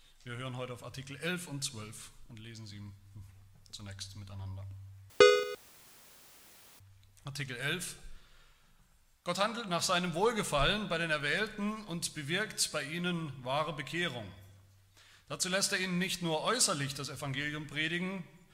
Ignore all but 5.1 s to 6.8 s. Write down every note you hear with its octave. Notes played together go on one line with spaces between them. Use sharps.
G#4 B4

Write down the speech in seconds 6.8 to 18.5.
Artikel 11 Gott handelt nach seinem Wohlgefallen bei den Erwählten und bewirkt bei ihnen wahre Bekehrung. Dazu lässt er ihnen nicht nur äußerlich das Evangelium predigen,